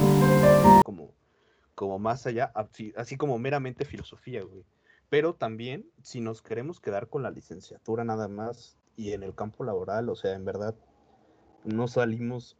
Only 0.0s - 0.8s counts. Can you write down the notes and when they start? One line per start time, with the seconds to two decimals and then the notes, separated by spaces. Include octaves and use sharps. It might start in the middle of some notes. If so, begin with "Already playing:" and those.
Already playing: D3 G3 A#3
0.21 C5
0.43 D5
0.63 A#2 G3 A#3 A#5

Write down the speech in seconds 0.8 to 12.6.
como, como más allá, así, así como meramente filosofía, güey. Pero también, si nos queremos quedar con la licenciatura nada más y en el campo laboral, o sea, en verdad, no salimos,